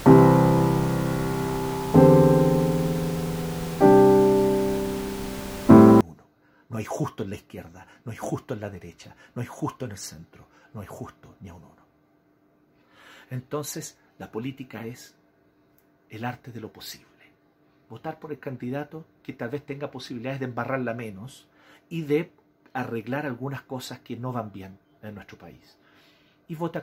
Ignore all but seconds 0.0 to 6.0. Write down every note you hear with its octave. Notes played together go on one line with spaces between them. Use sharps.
C2 C3 E3 C4
E2 D3 C4 G4 C5
C3 G3 D4 G4
A2 G3 C4 E4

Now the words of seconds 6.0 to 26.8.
uno. No hay justo en la izquierda, no hay justo en la derecha, no hay justo en el centro, no hay justo ni a un uno. Entonces, la política es el arte de lo posible. Votar por el candidato que tal vez tenga posibilidades de embarrarla menos, y de arreglar algunas cosas que no van bien en nuestro país. Y vota